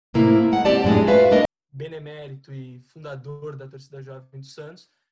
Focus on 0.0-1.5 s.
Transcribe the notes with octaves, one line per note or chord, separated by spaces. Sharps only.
A2 C3 A#3 E4
G#3 F#5
C4 G4 D5 A5
F#2 A2 G#3 D4 G#4
F4 F#4 B4 E5 F5
G#3 A#3 D4 A#4 D#5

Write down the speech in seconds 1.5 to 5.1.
benemérito e fundador da torcida jovem do Santos,